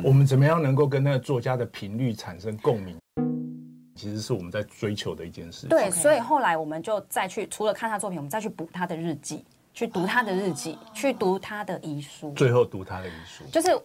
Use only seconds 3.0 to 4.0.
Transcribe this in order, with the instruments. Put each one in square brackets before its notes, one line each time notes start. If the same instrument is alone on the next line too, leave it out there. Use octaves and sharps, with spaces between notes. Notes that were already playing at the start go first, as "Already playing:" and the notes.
[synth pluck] D#3 B3